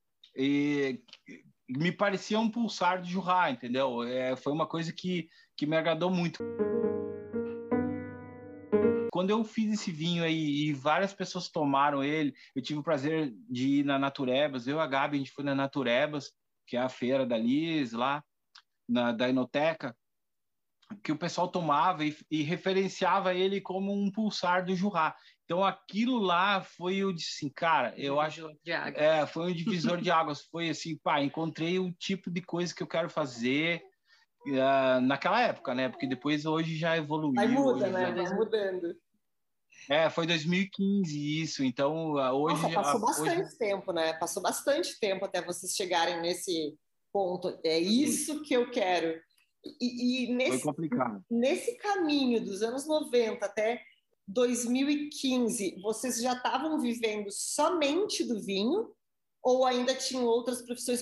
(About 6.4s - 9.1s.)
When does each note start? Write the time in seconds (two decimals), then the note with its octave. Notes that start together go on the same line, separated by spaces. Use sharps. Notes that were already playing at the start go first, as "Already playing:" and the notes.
Already playing: A#3
6.59 G#3
6.72 A#3
6.83 G#3
7.33 A#3
7.71 B3
8.72 G#3
8.82 A#3